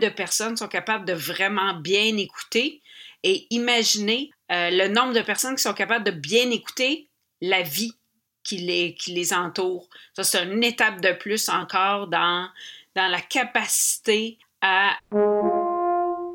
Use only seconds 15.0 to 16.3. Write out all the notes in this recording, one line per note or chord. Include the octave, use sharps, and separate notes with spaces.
G#3
F4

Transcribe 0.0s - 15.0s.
de personnes sont capables de vraiment bien écouter et imaginer euh, le nombre de personnes qui sont capables de bien écouter la vie qui les, qui les entoure. Ça, c'est une étape de plus encore dans, dans la capacité à